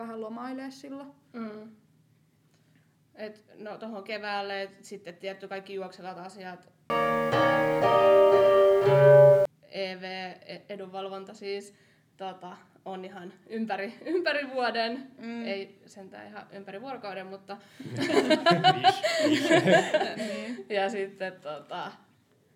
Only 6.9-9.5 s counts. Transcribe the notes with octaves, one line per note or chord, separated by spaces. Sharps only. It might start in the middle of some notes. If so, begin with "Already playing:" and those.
Already playing: D#3 A#3 C#4
D#3 A#3 C#4
G3 A#3 D#4 G4
G3 A#3 D#4 G4
C#3 E3 G3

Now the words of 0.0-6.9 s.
vähän lomailemaan silloin. Mm. Et, no tuohon keväälle et sitten tietty kaikki juoksevat asiat,